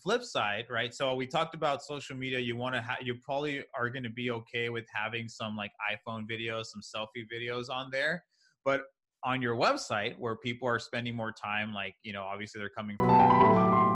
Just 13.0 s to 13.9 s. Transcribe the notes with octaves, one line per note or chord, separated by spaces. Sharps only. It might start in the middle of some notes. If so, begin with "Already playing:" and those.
Already playing: B2 F#3 B3 B5
A5
G5
B5
A2 F#3 A3 B5
D6
C6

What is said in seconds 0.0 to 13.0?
flip side right so we talked about social media you want to have you probably are going to be okay with having some like iphone videos some selfie videos on there but on your website where people are spending more time like you know obviously they're coming